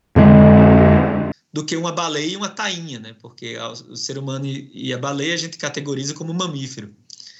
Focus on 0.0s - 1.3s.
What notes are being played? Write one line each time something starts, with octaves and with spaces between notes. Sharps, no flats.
F2 D3 G#3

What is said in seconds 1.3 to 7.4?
do que uma baleia e uma tainha, né? Porque o ser humano e a baleia a gente categoriza como mamífero.